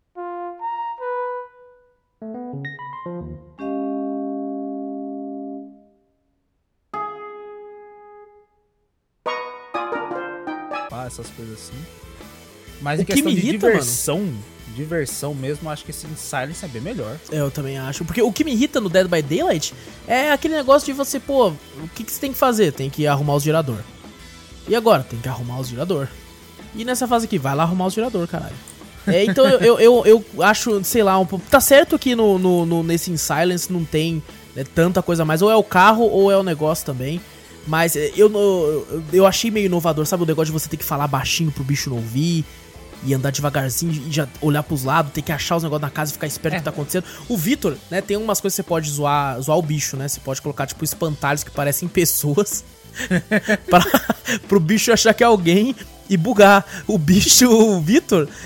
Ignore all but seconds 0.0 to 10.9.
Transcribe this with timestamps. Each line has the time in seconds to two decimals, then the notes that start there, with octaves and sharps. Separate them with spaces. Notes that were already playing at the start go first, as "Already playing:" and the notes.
0.17 F4
0.61 A#5
1.00 B4
2.22 A3
2.34 B3
2.53 C#3
2.65 A#6
2.79 B5
2.93 C6
3.06 F3
3.21 D#2
3.58 G#3 C#4 G4 D#5 F5
6.94 G#4
9.26 B4 D#5 A#5 C#6
9.74 F4 D5 G#5 D#6
9.92 D4 A#4
10.11 F4 C5
10.47 D#4 G5
10.71 D5 G#5 E6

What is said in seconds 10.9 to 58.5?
pá, essas coisas assim. Mas o em que me irrita, diversão, mano diversão mesmo, acho que esse Silence é bem melhor. Eu também acho. Porque o que me irrita no Dead by Daylight é aquele negócio de você, pô, o que, que você tem que fazer? Tem que arrumar os girador. E agora? Tem que arrumar os girador. E nessa fase aqui, vai lá arrumar os girador, caralho. É, então eu, eu, eu, eu, acho, sei lá, um pouco. Tá certo que no, no, no, nesse In Silence não tem né, tanta coisa mais. Ou é o carro ou é o negócio também. Mas é, eu, eu, eu achei meio inovador, sabe? O negócio de você ter que falar baixinho pro bicho não ouvir. E andar devagarzinho e já olhar pros lados, ter que achar os negócios na casa e ficar esperto É. do que tá acontecendo. O Vitor, né, tem umas coisas que você pode zoar, zoar o bicho, né? Você pode colocar, tipo, espantalhos que parecem pessoas. pra, pro bicho achar que é alguém e bugar. O bicho, o Vitor,